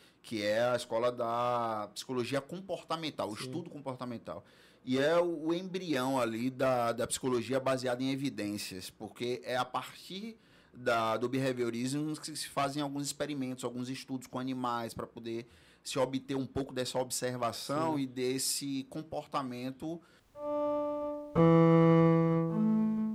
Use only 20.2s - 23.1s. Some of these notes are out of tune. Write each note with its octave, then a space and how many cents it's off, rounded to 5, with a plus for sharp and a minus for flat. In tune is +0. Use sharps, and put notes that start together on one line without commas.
D4 +5
E3 +0
A3 -15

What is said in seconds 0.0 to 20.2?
que é a escola da psicologia comportamental, o estudo comportamental. E é o, embrião ali da, da psicologia baseada em evidências, porque é a partir da, do behaviorismo que se fazem alguns experimentos, alguns estudos com animais para poder se obter um pouco dessa observação e desse comportamento